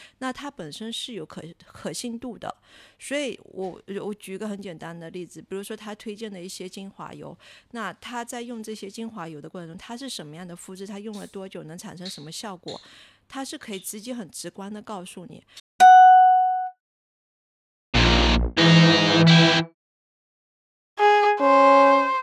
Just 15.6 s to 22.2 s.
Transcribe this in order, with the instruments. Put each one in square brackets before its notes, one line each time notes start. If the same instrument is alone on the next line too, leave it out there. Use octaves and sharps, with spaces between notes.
[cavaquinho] F#5
[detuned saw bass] A#1 [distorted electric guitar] D#2 A#2
[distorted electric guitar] G#2 D#4 [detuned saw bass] E3
[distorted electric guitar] E4 G4
[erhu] G#4
[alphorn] C#4 [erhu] C5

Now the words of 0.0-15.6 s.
那他本身是有可可信度的。所以我我举一个很简单的例子，比如说他推荐的一些精华油，那他在用这些精华油的过程中，他是什么样的肤质，他用了多久，能产生什么效果？它是可以直接很直观的告诉你。